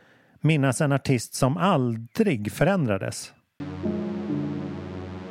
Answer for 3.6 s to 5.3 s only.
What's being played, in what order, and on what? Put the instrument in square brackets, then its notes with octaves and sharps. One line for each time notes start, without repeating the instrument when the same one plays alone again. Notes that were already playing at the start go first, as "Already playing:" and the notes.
Already playing: [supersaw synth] F#2 [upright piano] D3
[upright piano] F3 G#3
D3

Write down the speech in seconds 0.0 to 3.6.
minnas en artist som aldrig förändrades.